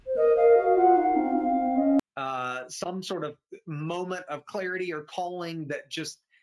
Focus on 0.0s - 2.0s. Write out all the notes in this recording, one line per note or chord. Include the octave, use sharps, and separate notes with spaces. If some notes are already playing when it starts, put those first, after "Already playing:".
C5
A#4 D#5
A#4 F5
F#4 F5
F4 F#5
D#4 F5
C4
C4 F5
C4
C#4 D#5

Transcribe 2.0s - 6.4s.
uh, some sort of moment of clarity or calling that just